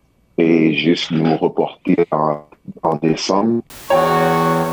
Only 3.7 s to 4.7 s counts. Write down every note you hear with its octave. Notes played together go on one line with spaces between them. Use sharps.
E2 F#4 C#5 G5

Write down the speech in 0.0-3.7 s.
et juste nous reporter en en décembre.